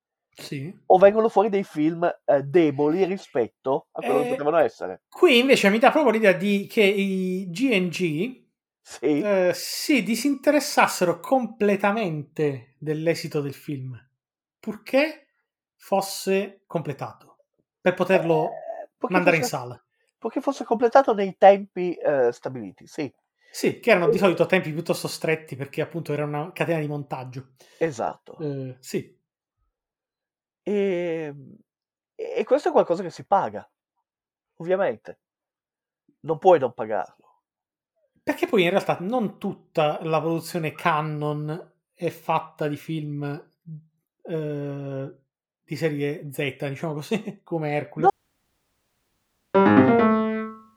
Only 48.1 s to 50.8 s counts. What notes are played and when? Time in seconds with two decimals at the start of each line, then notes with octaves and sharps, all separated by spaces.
49.54 G3
49.66 G#2
49.77 C3
49.88 A#3
49.99 A3